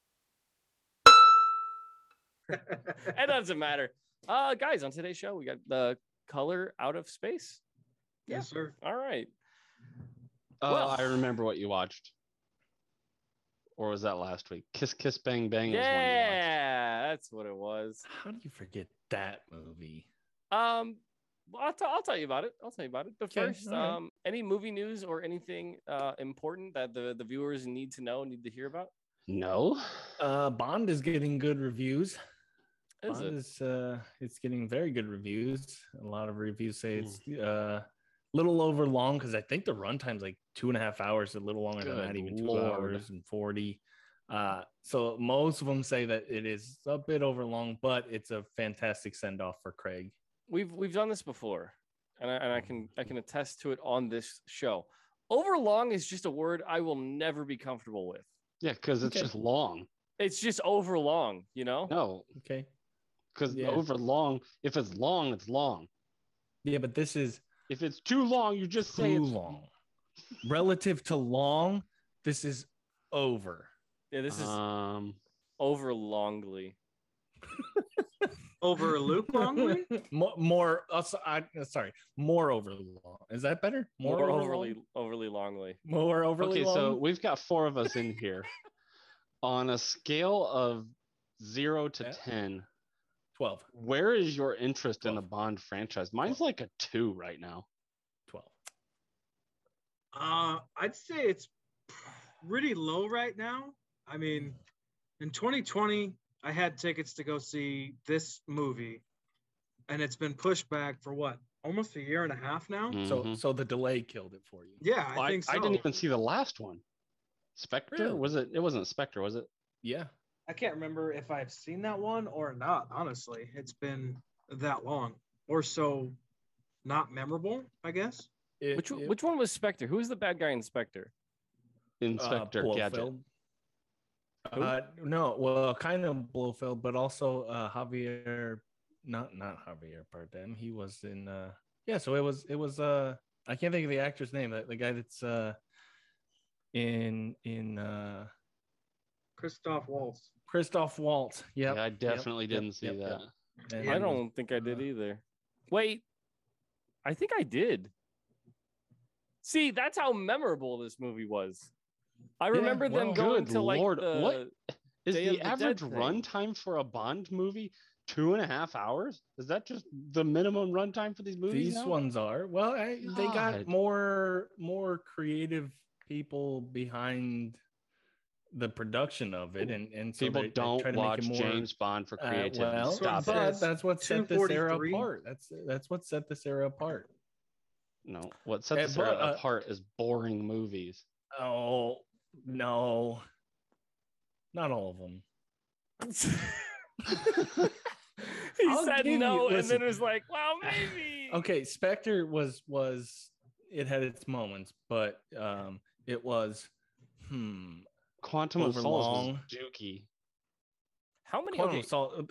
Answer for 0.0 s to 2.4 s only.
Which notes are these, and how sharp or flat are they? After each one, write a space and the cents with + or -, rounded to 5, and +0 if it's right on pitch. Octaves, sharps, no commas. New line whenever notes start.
E6 +10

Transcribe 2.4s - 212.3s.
it doesn't matter uh guys on today's show we got the color out of space Yes, sir. all right Oh, Well- I remember what you watched. Or was that last week? Kiss Kiss Bang Bang. is one you watched. yeah that's what it was How do you forget that movie? Um, well, I'll, t- I'll tell you about it. I'll tell you about it. But Okay, first, all right. um, any movie news or anything uh, important that the, the viewers need to know, need to hear about? No. Uh, Bond is getting good reviews. Is Bond it? is uh, it's getting very good reviews. A lot of reviews say it's Hmm. uh, little over long because I think the runtime's like two and a half hours, a little longer than that, even two Lord. hours and forty. Uh, so most of them say that it is a bit over long, but it's a fantastic send off for Craig. We've we've done this before, and I, and I can I can attest to it on this show. Overlong is just a word I will never be comfortable with. Yeah, because it's Okay. just long. It's just over long, you know. No, Okay. because Yeah. over long, if it's long, it's long. Yeah, but this is If it's too long, you just say too it's long. Relative to long, this is over. Yeah, this is um overlongly. Over Luke Longley? more, more uh, I, uh, sorry, more overly long. Is that better? More, over overly long? overly longly. more overly okay. long. So we've got four of us in here. On a scale of zero to Yeah. ten, 12. where is your interest in the Bond franchise? Mine's like a two right now. 12. Uh, I'd say it's pretty low right now. I mean, in 2020, I had tickets to go see this movie, and it's been pushed back for what, almost a year and a half now? So Mhm. so the delay killed it for you. Yeah, I Well, I, think so. I didn't even see the last one. Spectre Really? was it? It wasn't Spectre, was it? Yeah. I can't remember if I've seen that one or not. Honestly, it's been that long, or so not memorable. I guess. It- Which it- which one was Spectre? Who was the bad guy in Spectre? Inspector uh, Gadget. Blofeld. Uh, no, well, kind of Blofeld, but also uh, Javier, not not Javier Bardem. He was in. Uh, yeah, so it was it was. Uh, I can't think of the actor's name. The, the guy that's uh, in in uh, Christoph Waltz. Christoph Waltz. Yep. Yeah, I definitely yep, didn't yep, see yep, that. And I don't think I did uh, either. Wait, I think I did. See, that's how memorable this movie was. I remember them well, going to like Lord, the what? Is Day the the average runtime for a Bond movie two and a half hours? Is that just the minimum runtime for these movies? These now? ones are well. I, they got more more creative people behind the production of it, and and so People they- they don't try to make watch it more- James Bond for Uh, creativity. well, Stop but- it. that's what set this era apart. That's that's what set this era apart. No, what sets Eh, this era uh, apart is boring movies. Oh no, not all of them. he I'll said give you- no, and listen. then was like, "Well, maybe." Okay, Spectre was was it had its moments, but um, it was hmm. Quantum of Over Solace long. was dookie. How many? Quantum Okay, of Solace-